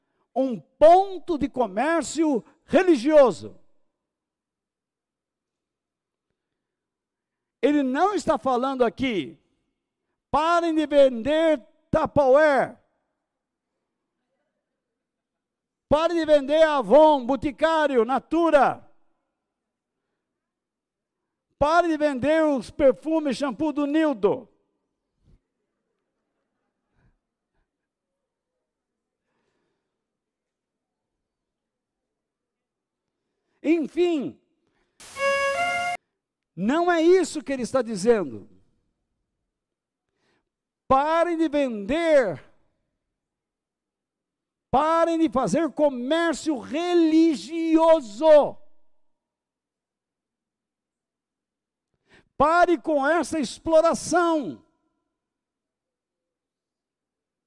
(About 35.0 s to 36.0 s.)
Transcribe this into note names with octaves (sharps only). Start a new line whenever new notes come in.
C#5
F5